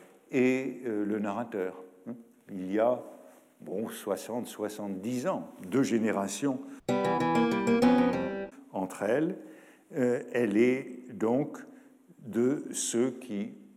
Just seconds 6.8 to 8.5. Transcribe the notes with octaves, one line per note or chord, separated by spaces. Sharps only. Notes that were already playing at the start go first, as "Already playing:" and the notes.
G3 B3
E3
E3
A#3
G3
A#3
F2 B3 C#4
F2
G3